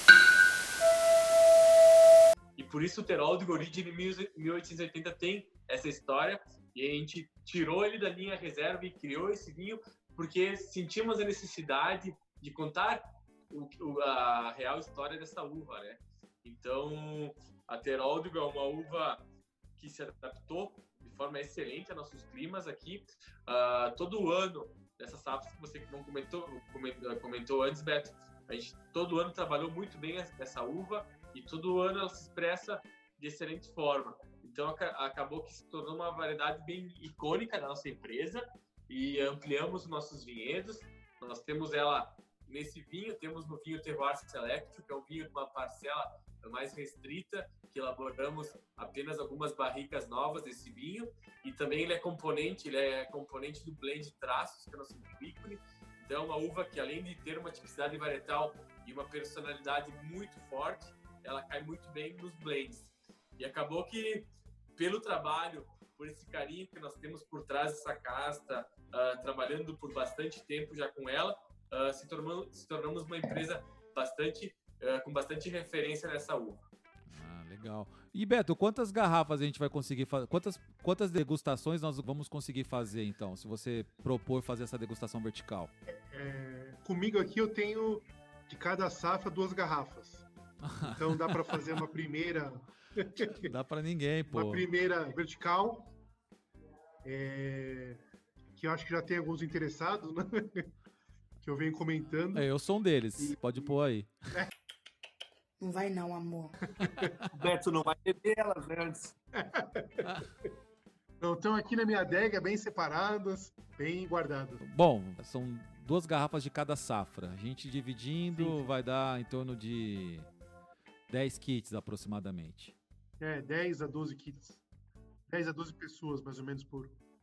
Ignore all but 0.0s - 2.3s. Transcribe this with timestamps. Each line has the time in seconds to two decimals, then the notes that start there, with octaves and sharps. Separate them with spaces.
0.08 F#6 G6
0.80 E5